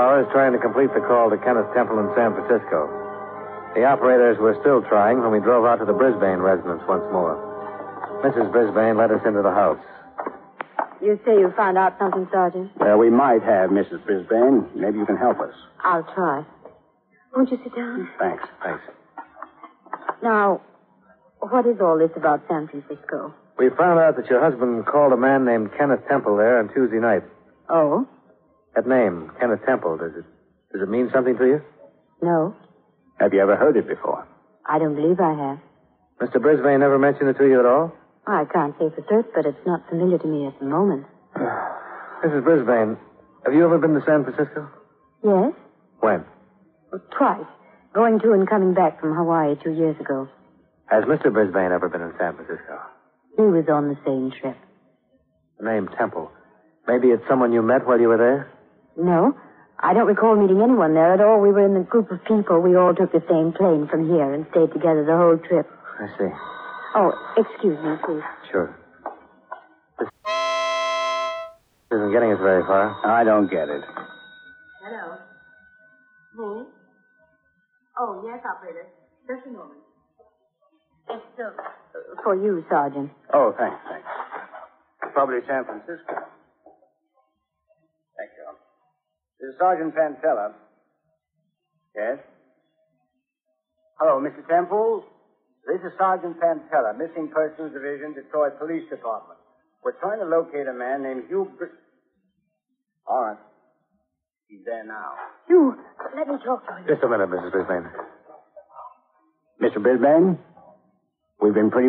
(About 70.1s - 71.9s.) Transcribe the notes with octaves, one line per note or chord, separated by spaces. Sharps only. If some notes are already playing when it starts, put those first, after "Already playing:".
E5 C6